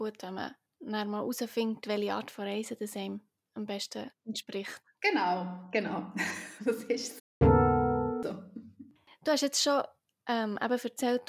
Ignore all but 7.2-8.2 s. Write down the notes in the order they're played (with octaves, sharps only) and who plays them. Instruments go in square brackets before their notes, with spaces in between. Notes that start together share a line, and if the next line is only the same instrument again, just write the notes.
[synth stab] D#2 G#2 C#3 [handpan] B3 A4 A#4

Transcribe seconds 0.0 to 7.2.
gut, wenn man dann mal herausfindet, welche Art von Reise das einem am besten entspricht. Genau, genau. das ist